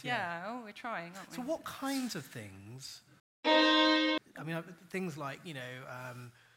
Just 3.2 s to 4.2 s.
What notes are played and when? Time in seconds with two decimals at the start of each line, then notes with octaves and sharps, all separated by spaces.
3.45 D#4 C5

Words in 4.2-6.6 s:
I mean, uh, things like you know, um,